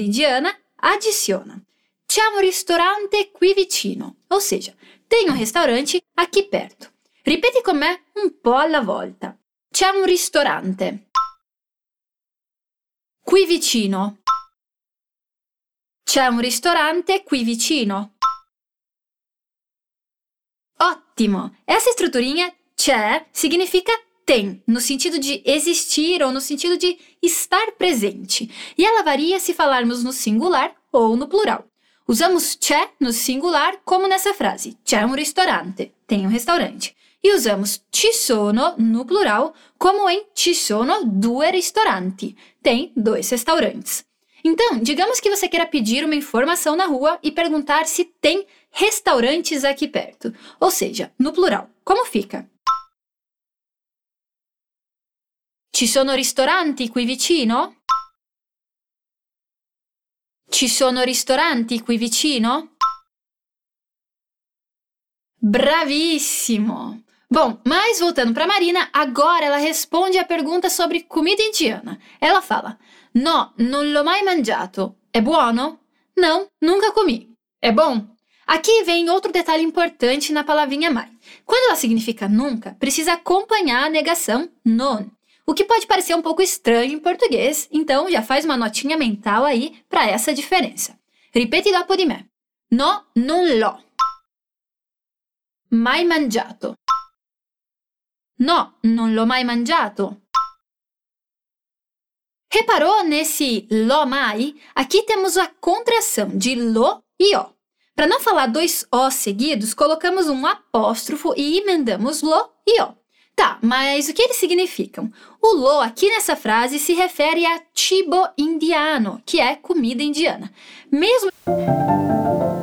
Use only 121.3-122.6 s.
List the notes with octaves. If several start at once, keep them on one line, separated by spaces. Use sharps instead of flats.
F3 D5 F5
D3 E5 G5
G5
G2 F5 A5
A3 E5 G5
D5 F5
F3
C5 E5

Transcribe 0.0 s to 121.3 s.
indiana, adiciona: C'è un ristorante qui vicino. Ou seja, tem um restaurante aqui perto. Ripeti con me un po' alla volta. C'è un ristorante. Qui vicino. C'è un ristorante qui vicino. Ótimo! Essa estruturinha c'è significa tem, no sentido de existir ou no sentido de estar presente. E ela varia se falarmos no singular ou no plural. Usamos c'è no singular, como nessa frase: c'è un ristorante, tem um restaurante. E usamos ci sono no plural, como em ci sono due ristoranti, tem dois restaurantes. Então, digamos que você queira pedir uma informação na rua e perguntar se tem restaurantes aqui perto. Ou seja, no plural. Como fica? Ci sono ristoranti qui vicino? Ci sono ristoranti qui vicino? Bravissimo! Bom, mas voltando para Marina, agora ela responde a pergunta sobre comida indiana. Ela fala: No, non l'ho mai mangiato. É buono? Não, nunca comi. É bom? Aqui vem outro detalhe importante na palavrinha mai. Quando ela significa nunca, precisa acompanhar a negação non. O que pode parecer um pouco estranho em português, então já faz uma notinha mental aí para essa diferença. Ripeti dopo di me. No, non l'ho. Mai mangiato. No, non l'ho mai mangiato. Reparou nesse lo mai? Aqui temos a contração de lo e o. Para não falar dois o seguidos, colocamos um apóstrofo e emendamos lo e o. Tá, mas o que eles significam? O lo aqui nessa frase se refere a chibo indiano, que é comida indiana, mesmo